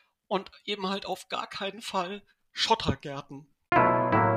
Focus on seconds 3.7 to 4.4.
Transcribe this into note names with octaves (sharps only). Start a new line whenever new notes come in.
F4
B2 F#3 A3 E4
A2 F#3 A#3 E4